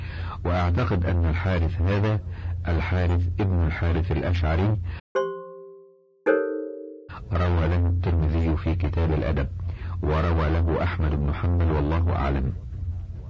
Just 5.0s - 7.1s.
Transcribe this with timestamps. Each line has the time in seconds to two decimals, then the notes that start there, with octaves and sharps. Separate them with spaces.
5.15 G4 C5 C6 C#6
6.26 D#4 G4 A4 A#4 C5 C#5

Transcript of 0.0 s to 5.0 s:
وأعتقد أن الحارث هذا الحارث ابن الحارث الأشعري